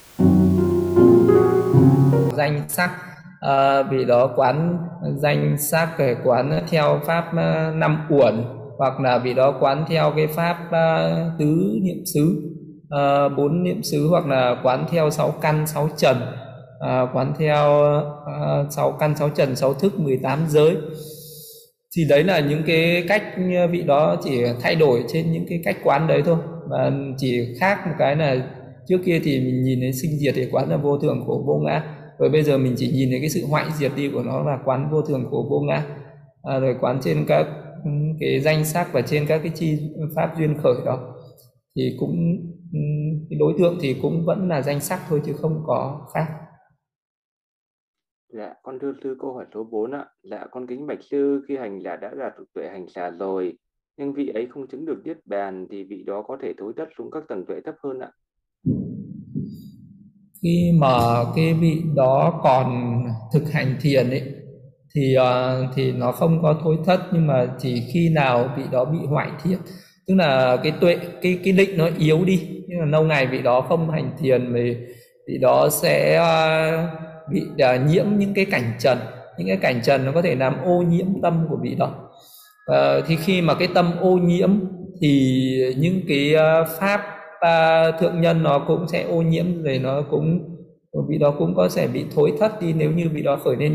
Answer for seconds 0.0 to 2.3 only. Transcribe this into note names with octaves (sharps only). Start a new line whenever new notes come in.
F#2 D#3 F#3 C4 F#4
F4
A#2 F3 G#3 C4 F4
G#4
F#4
C#3 F3 C4
A#4